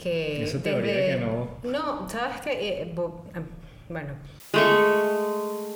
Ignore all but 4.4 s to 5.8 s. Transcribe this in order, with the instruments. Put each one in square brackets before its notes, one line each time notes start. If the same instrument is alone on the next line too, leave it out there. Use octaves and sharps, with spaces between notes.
[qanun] G#3 A3 C#6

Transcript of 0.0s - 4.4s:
que Esa teoría que no... No, sabes que... Eh, bueno,